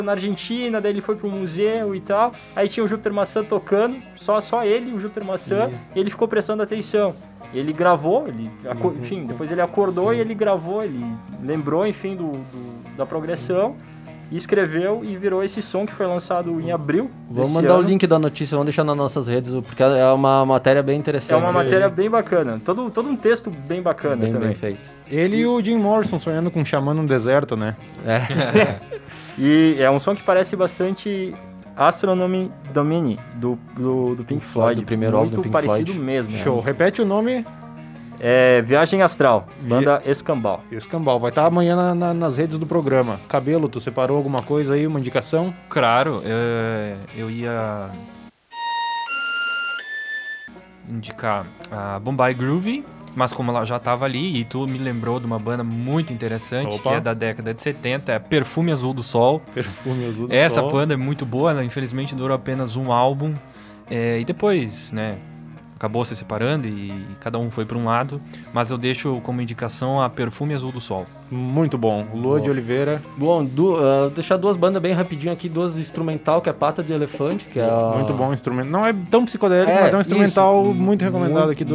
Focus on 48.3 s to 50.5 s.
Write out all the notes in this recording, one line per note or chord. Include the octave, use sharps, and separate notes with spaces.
A#5
F6
A6